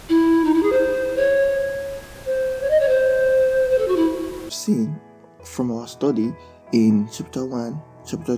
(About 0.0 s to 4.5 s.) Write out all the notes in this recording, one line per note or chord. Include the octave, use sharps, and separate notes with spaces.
E4
D#4
E4
G#4
C5
C#5
C5
C#5
D#5
C#5
C5
C5
A4
F#4
E4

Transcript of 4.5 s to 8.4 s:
seen from our study in chapter 1, chapter